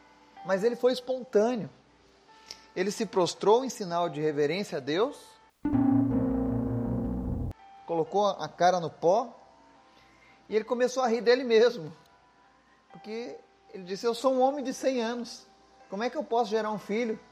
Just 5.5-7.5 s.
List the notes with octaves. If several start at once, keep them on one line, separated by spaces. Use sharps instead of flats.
D4
A#2 B3 C#4
A#2
B1 A#3 C4
B1
A#2
A#2
B1
B1
F1